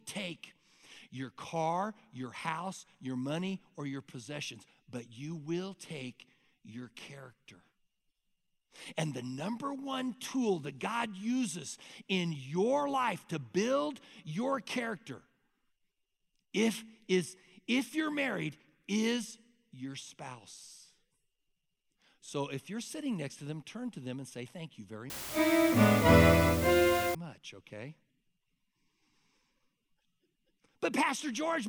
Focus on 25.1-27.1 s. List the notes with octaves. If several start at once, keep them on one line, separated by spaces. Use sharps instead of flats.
D#4 E4
A2 G#3 B3 D4
E2 G#2 E3 D4 B4 E5
F4 C5